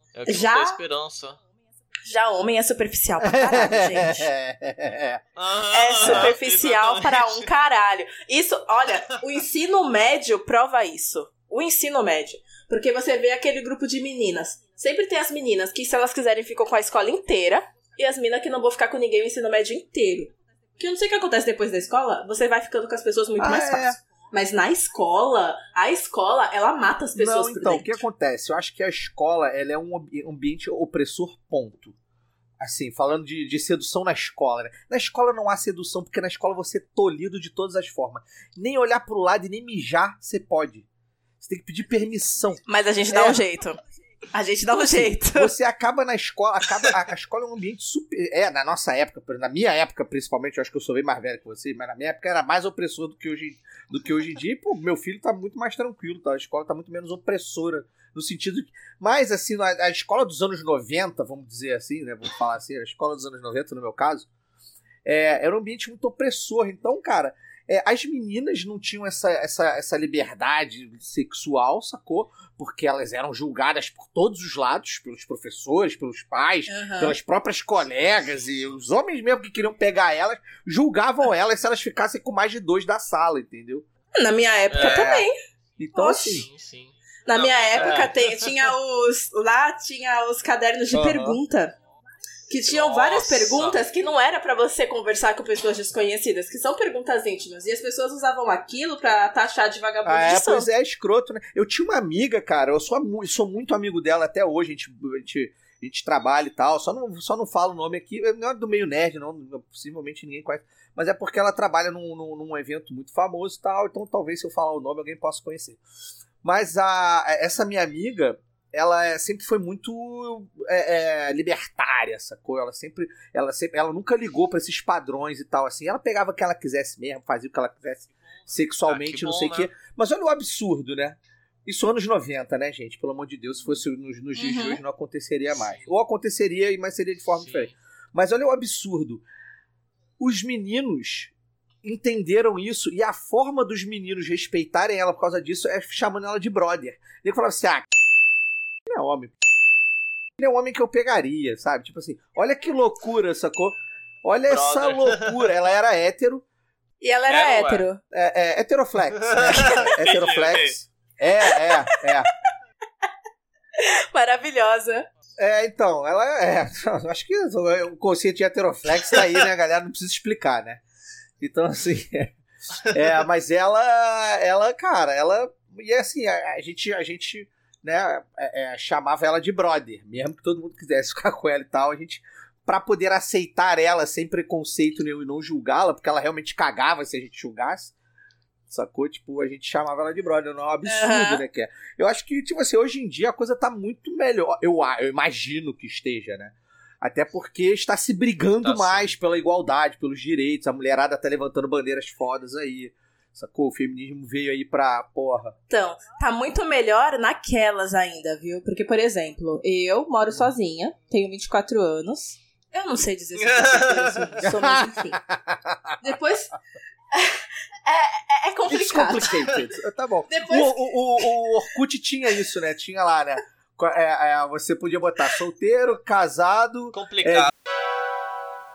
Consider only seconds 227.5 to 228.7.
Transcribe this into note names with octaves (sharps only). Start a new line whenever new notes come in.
B4 C#5 E5 F#5 G5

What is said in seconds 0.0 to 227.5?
É o que Já- esperança. Já homem é superficial pra caralho, gente. Ah, É superficial exatamente. para um caralho. Isso, olha, o ensino médio prova isso. O ensino médio. Porque você vê aquele grupo de meninas. Sempre tem as meninas que, se elas quiserem, ficam com a escola inteira. E as meninas que não vão ficar com ninguém o ensino médio inteiro. Que eu não sei o que acontece depois da escola, você vai ficando com as pessoas muito Ah, mais é. fácil. Mas na escola, a escola, ela mata as pessoas Não, por então, o que acontece? Eu acho que a escola ela é um ambi- ambiente opressor, ponto. Assim, falando de, de sedução na escola, né? Na escola não há sedução, porque na escola você é tolhido de todas as formas. Nem olhar pro lado e nem mijar você pode. Você tem que pedir permissão. Mas a gente dá É. um jeito. A gente dá um jeito. Você acaba na escola, acaba, a, a escola é um ambiente super. É, na nossa época, na minha época principalmente, eu acho que eu sou bem mais velho que você, mas na minha época era mais opressor do que hoje, do que hoje em dia. E, pô, meu filho tá muito mais tranquilo, tá? A escola tá muito menos opressora. No sentido que. Mas, assim, a, a escola dos anos 90, vamos dizer assim, né? Vamos falar assim, a escola dos anos 90, no meu caso, é, era um ambiente muito opressor. Então, cara, é, as meninas não tinham essa, essa, essa liberdade sexual, sacou? Porque elas eram julgadas por todos os lados, pelos professores, pelos pais, Aham. pelas próprias colegas, e os homens mesmo que queriam pegar elas, julgavam elas se elas ficassem com mais de dois da sala, entendeu? Na minha época É. também. Então, Oxi. assim. Sim, sim. Na Não, minha é. época tem- tinha os. Lá tinha os cadernos de Aham. pergunta. Que tinham Nossa. várias perguntas que não era pra você conversar com pessoas desconhecidas, que são perguntas íntimas. E as pessoas usavam aquilo pra taxar de vagabundo Ah, de é, pois é, escroto, né? Eu tinha uma amiga, cara, eu sou, mu- sou muito amigo dela até hoje, a gente, a gente, a gente trabalha e tal, só não, só não falo o nome aqui, não é do meio nerd, não, possivelmente ninguém conhece, mas é porque ela trabalha num, num, num evento muito famoso e tal, então talvez se eu falar o nome alguém possa conhecer. Mas a, essa minha amiga, ela é- sempre foi muito é, é, libertária, sacou? Ela sempre, ela sempre, ela nunca ligou pra esses padrões e tal, assim. Ela pegava o que ela quisesse mesmo, fazia o que ela quisesse sexualmente, Ah, que não bom, sei o né? quê. Mas olha o absurdo, né? Isso anos 90, né, gente? Pelo amor de Deus, se fosse nos, nos dias de Uhum. hoje não aconteceria mais. Ou aconteceria, mas seria de forma Sim. diferente. Mas olha o absurdo. Os meninos entenderam isso e a forma dos meninos respeitarem ela por causa disso é chamando ela de brother. Ele falava assim: ah, é homem. Ele é um homem que eu pegaria, sabe? Tipo assim, olha que loucura, sacou? Olha essa Brother. loucura. Ela era hétero, E ela era Era, hétero. é, é, heteroflex. né? heteroflex. É, é, é. Maravilhosa. É, então, ela é. Acho que o conceito de heteroflex tá aí, né, galera? Não precisa explicar, né? Então, assim. É, mas ela, ela, cara, ela. E assim, a, a gente, a gente, né, é, é, chamava ela de brother, mesmo que todo mundo quisesse ficar com ela e tal, a gente. Pra poder aceitar ela sem preconceito nenhum e não julgá-la, porque ela realmente cagava se a gente julgasse. Sacou? Tipo, a gente chamava ela de brother. Não é um absurdo, Aham. né? Que é. Eu acho que, tipo assim, hoje em dia a coisa tá muito melhor. Eu, a- eu imagino que esteja, né? Até porque está se brigando Tá sim. mais pela igualdade, pelos direitos. A mulherada tá levantando bandeiras fodas aí. Sacou? O feminismo veio aí pra porra. Então, tá muito melhor naquelas ainda, viu? Porque, por exemplo, eu moro sozinha, tenho 24 anos. Eu não sei dizer se eu sou, mas enfim. Depois. É, é, é It's complicado. complicated. tá bom. Depois- O, o, o, o Orkut tinha isso, né? Tinha lá, né? É, é, você podia botar solteiro, casado, é, Complicado.